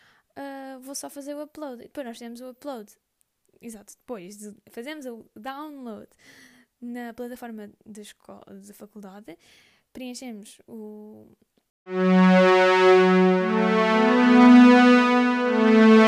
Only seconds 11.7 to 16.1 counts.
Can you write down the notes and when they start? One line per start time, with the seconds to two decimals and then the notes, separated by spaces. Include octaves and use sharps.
11.86 F#3
13.39 A3
13.90 B3
15.44 A3